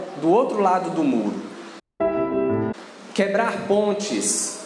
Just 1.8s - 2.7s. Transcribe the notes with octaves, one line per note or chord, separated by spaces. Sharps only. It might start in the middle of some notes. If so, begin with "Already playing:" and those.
G3 E4 E5
C3
G3
A2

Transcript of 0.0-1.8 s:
do outro lado do muro.